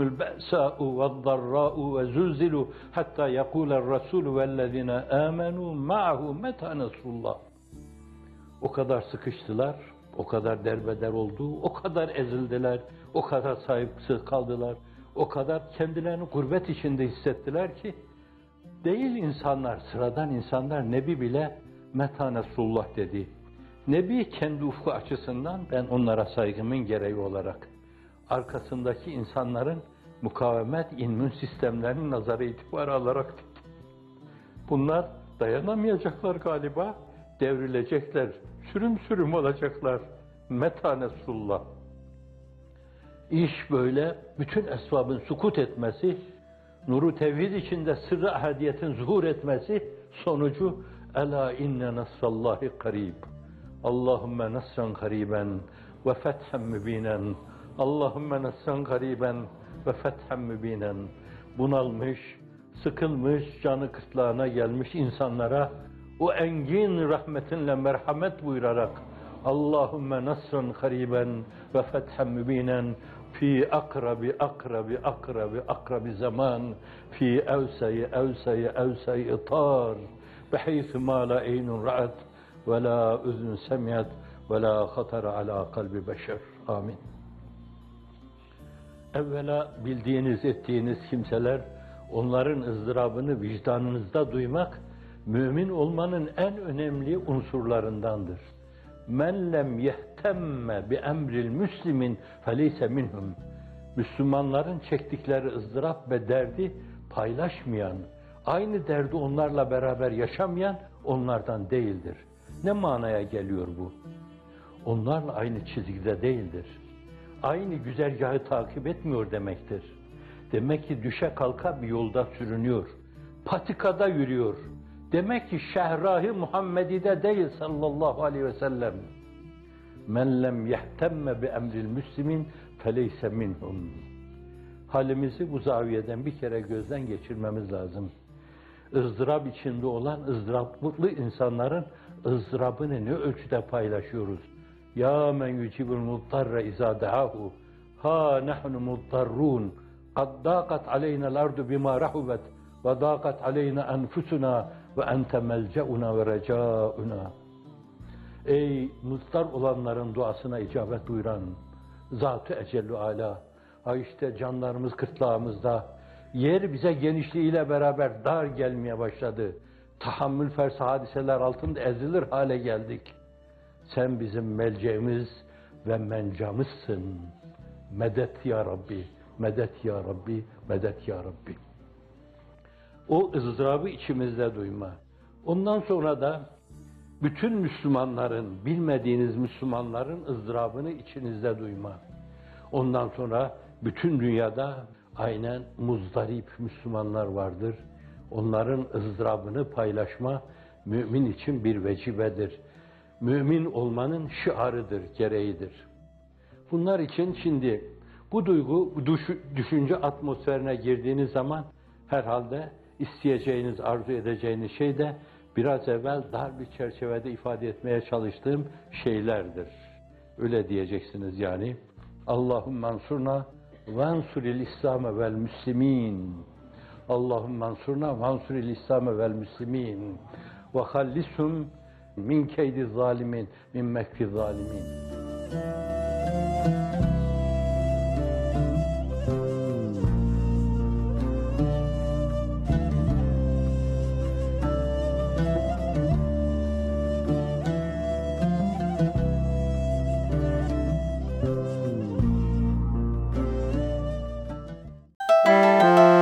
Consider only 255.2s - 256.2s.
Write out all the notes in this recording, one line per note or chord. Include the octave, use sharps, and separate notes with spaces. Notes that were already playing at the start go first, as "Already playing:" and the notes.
Already playing: G5
E5
G3 E4
A4
F3 G5
E5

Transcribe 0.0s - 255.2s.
البأساء والضراء وزلزلوا حتى يقول الرسول والذين آمنوا معه متى نصر الله O kadar sıkıştılar, o kadar derbeder oldu, o kadar ezildiler, o kadar sahipsiz kaldılar, o kadar kendilerini gurbet içinde hissettiler ki, değil insanlar, sıradan insanlar, Nebi bile Meta Nesrullah dedi. Nebi kendi ufku açısından ben onlara saygımın gereği olarak arkasındaki insanların mukavemet immün sistemlerinin nazarı itibarı alarak. Bunlar dayanamayacaklar galiba, devrilecekler, sürüm sürüm olacaklar. Meta Nesrullah. İş böyle, bütün esbabın sukut etmesi, nuru tevhid içinde sırrı ahadiyetin zuhur etmesi, sonucu Ela inne nasrallahi karib. Allahümme nasran kariben ve fethen mübinen. Allahümme nessen gariben ve fethem mübinen bunalmış, sıkılmış, canı kıtlığına gelmiş insanlara o engin rahmetinle merhamet buyurarak Allahümme nasrın hariben ve fethem mübinen fi akrabi akrabi akrabi akrabi zaman fi evseyi evseyi evseyi tar beheytü ma la eynun ra'at ve la üzün semiyet ve la khatar ala kalbi beşer. Amin. Evvela bildiğiniz, ettiğiniz kimseler, onların ızdırabını vicdanınızda duymak, mümin olmanın en önemli unsurlarındandır. Men lem yehtemme bi emril müslimin feleyse minhum. Müslümanların çektikleri ızdırap ve derdi paylaşmayan, aynı derdi onlarla beraber yaşamayan onlardan değildir. Ne manaya geliyor bu? Onlarla aynı çizgide değildir aynı güzergahı takip etmiyor demektir. Demek ki düşe kalka bir yolda sürünüyor. Patikada yürüyor. Demek ki şehrahı Muhammedi'de değil sallallahu aleyhi ve sellem. Men lem yehtemme bi emril müslimin feleyse minhum. Halimizi bu zaviyeden bir kere gözden geçirmemiz lazım. ızdırap içinde olan ızdıraplı insanların ızdırabını ne ölçüde paylaşıyoruz? Ya men yucibul muttarra iza da'ahu ha nahnu muttarrun kad daqat aleyna al-ardu bima rahubet ve daqat aleyna enfusuna ve ente melceuna ve recauna Ey muttar olanların duasına icabet buyuran Zat-ı Ecellü Ala ha işte canlarımız kırtlağımızda yer bize genişliğiyle beraber dar gelmeye başladı. Tahammül fersi hadiseler altında ezilir hale geldik. Sen bizim melceğimiz ve mencamızsın. Medet ya Rabbi, medet ya Rabbi, medet ya Rabbi. O ızdırabı içimizde duyma. Ondan sonra da bütün Müslümanların, bilmediğiniz Müslümanların ızdırabını içinizde duyma. Ondan sonra bütün dünyada aynen muzdarip Müslümanlar vardır. Onların ızdırabını paylaşma mümin için bir vecibedir mümin olmanın şiarıdır, gereğidir. Bunlar için şimdi bu duygu, düşünce atmosferine girdiğiniz zaman herhalde isteyeceğiniz, arzu edeceğiniz şey de biraz evvel dar bir çerçevede ifade etmeye çalıştığım şeylerdir. Öyle diyeceksiniz yani. Allahümme ansurna ve ansuril İslam'e vel müslimin. Allahümme ansurna ve ansuril İslam'e vel müslimin. Ve hallishum min keydi zalimin, min mekfi zalimin.